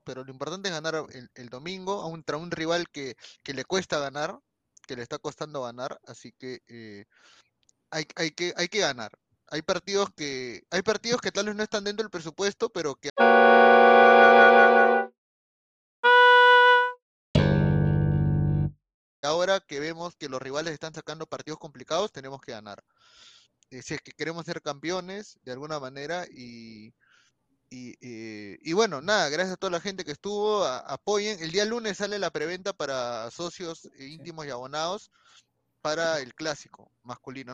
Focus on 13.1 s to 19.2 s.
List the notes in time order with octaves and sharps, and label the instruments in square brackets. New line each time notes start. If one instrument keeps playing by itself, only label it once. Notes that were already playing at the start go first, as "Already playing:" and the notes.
[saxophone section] A#3 F#4 G4 B4 C#5
[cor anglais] B4
[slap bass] G1 E2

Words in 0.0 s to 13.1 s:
Pero lo importante es ganar el, domingo contra un rival que, le cuesta ganar, que le está costando ganar, así que eh, hay, hay, que hay que ganar hay partidos que hay partidos que tal vez no están dentro del presupuesto, pero que